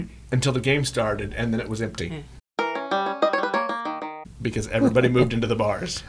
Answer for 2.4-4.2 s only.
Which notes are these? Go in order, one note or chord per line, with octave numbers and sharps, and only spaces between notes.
E3 A#4
C#4
G3
C#4
G3 D#5
C#5
G3
B4
A#3 C#5
A#3
D#3
D#3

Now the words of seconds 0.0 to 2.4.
until the game started, and then it was empty